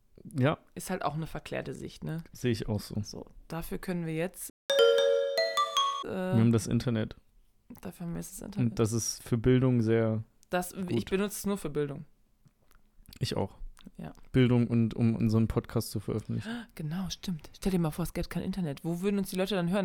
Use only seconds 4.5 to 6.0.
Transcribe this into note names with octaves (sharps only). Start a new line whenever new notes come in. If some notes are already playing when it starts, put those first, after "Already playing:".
C#5
A#4
C#5
E5
D6
C#6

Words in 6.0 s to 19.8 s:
Äh, Wir haben das Internet. dafür haben wir jetzt das Internet. Und das ist für Bildung sehr. Das, ich gut. benutze es nur für Bildung. Ich auch. Ja. Bildung und um unseren Podcast zu veröffentlichen. Genau, stimmt. Stell dir mal vor, es gäbe kein Internet. Wo würden uns die Leute dann hören?